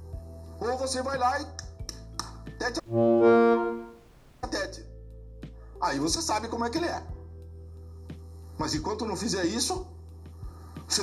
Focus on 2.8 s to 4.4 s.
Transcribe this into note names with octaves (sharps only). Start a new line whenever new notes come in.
A#2
A#3 F4 A#4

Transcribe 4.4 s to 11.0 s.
a tete. Aí você sabe como é que ele é. Mas enquanto não fizer isso, você